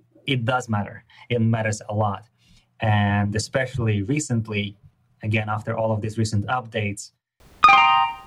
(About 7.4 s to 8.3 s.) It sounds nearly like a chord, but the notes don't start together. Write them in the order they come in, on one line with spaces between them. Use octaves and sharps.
D#6 G5 C6 A#5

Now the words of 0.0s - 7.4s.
it does matter. It matters a lot and especially recently, again, after all of these recent updates,